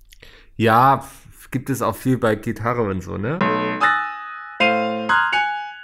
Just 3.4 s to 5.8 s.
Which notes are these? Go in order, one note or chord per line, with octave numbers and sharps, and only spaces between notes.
B1 A3
G#5 D#6 E6 F#6 A6 A#6
A2 C5 F5 C7 D#7 F7
A#5 C6 D#6 F6 F#6 G#6
G#5 F#6 C#7 F7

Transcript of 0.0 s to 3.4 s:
Ja, gibt es auch viel bei Gitarre und so, ne?